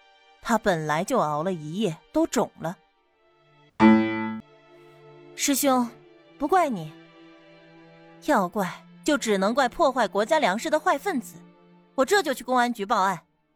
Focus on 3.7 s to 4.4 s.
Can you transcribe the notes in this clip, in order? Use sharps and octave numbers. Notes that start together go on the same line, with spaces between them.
A2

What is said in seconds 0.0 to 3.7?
他本来就熬了一夜，都肿了。